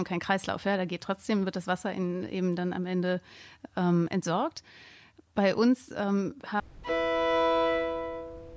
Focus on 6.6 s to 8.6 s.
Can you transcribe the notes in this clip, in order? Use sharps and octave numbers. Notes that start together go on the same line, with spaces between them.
E4 B4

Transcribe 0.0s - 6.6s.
kein Kreislauf, ja, da geht trotzdem, wird das Wasser in, eben dann am Ende ähm, entsorgt. Bei uns ähm,